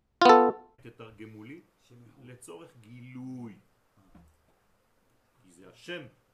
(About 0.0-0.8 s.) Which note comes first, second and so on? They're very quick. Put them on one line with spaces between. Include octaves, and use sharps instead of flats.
F4 B3 A4